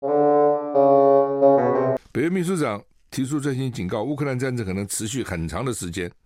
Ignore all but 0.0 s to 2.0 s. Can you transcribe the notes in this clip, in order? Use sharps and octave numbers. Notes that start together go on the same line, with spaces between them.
C#3
D3
C#3
C#3
B2
C3